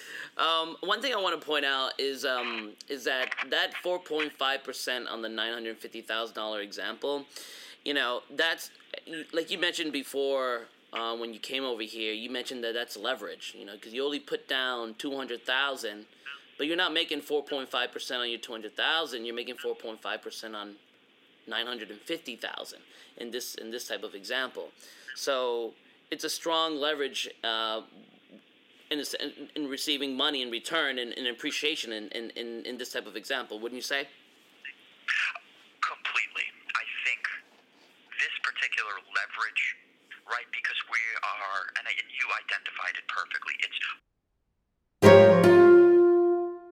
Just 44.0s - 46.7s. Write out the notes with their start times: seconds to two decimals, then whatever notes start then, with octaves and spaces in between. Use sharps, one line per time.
45.02 F3 G4 A#4 C5 C#5
45.44 F4